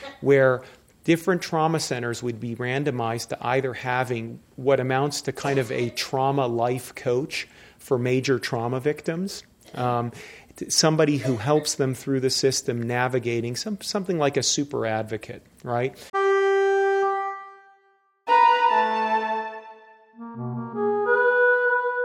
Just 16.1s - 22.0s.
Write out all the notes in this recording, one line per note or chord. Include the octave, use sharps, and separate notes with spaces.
G4
B4 A#5
A3 A5
A#3
B2
A#3
G#4
B4
B4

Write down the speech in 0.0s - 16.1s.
where different trauma centers would be randomized to either having what amounts to kind of a trauma life coach for major trauma victims. Um, somebody who helps them through the system navigating some, something like a super advocate right